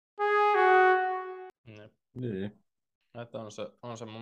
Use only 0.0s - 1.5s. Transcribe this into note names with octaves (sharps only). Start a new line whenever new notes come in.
G#4
F#4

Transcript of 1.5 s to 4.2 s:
Niin. niin. Että on, se, on se mun